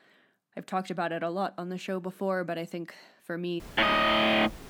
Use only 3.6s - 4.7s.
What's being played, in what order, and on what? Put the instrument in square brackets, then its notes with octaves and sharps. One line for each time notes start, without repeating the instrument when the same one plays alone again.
[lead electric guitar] A2 D#5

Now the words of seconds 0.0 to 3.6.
I've talked about it a lot on the show before, but I think for me,